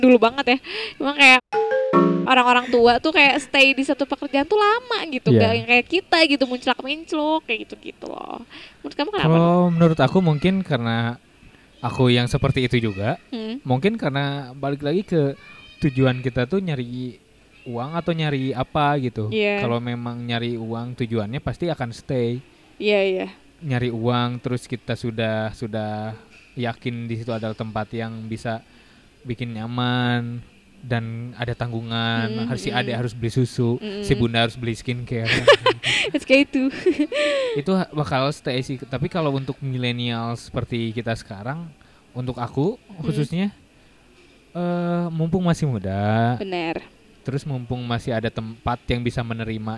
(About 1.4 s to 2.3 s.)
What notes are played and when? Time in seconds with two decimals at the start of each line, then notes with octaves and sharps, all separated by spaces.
1.53 A4 G#5
1.71 C5
1.93 F3 G3 C#4 F4 G#4 C#6